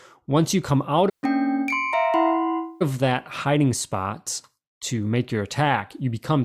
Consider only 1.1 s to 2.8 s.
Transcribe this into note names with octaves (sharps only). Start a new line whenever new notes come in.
A#3 C#4 D4 G5
C6 C#7 D7
E5 F5 A#5
E4 F#5 B5 C6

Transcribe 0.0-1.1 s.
once you come out